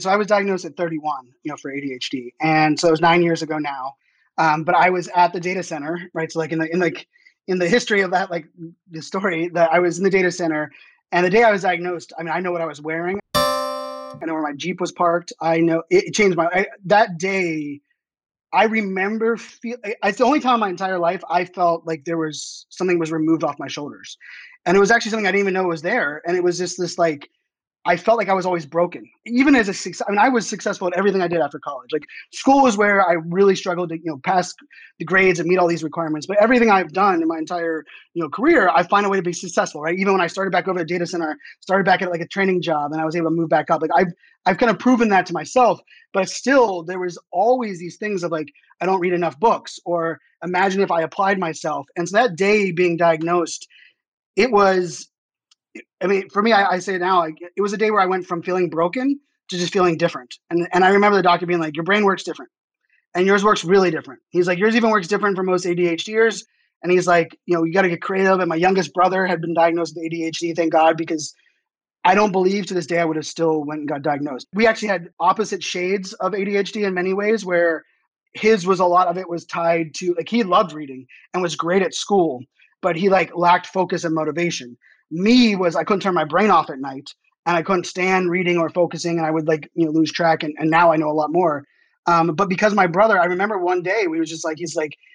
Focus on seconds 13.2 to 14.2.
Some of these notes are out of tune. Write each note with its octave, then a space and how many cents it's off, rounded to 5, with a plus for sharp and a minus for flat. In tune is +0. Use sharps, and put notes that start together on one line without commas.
C4 +0 D5 +0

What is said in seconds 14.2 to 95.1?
I know where my Jeep was parked. I know it, changed my I, that day. I remember feel. It's the only time in my entire life I felt like there was something was removed off my shoulders, and it was actually something I didn't even know was there. And it was just this like I felt like I was always broken, even as a success. I mean, I was successful at everything I did after college. Like school was where I really struggled to, you know, pass the grades and meet all these requirements. But everything I've done in my entire, you know, career, I find a way to be successful, right? Even when I started back over at data center, started back at like a training job, and I was able to move back up. Like I've, I've kind of proven that to myself. But still, there was always these things of like, I don't read enough books, or imagine if I applied myself. And so that day being diagnosed, it was I mean, for me, I, I say now, like it was a day where I went from feeling broken to just feeling different. And and I remember the doctor being like, "Your brain works different, and yours works really different." He's like, "Yours even works different for most ADHDers." And he's like, "You know, you got to get creative." And my youngest brother had been diagnosed with ADHD, thank God, because I don't believe to this day I would have still went and got diagnosed. We actually had opposite shades of ADHD in many ways, where his was a lot of it was tied to like he loved reading and was great at school, but he like lacked focus and motivation me was I couldn't turn my brain off at night and I couldn't stand reading or focusing and I would like, you know, lose track. And, and now I know a lot more. Um, but because my brother, I remember one day we was just like, he's like,